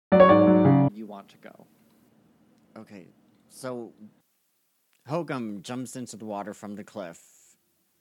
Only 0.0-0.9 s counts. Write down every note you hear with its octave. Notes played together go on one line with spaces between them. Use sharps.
F#3 D5
C#5
G#2 D5
F#3
C#3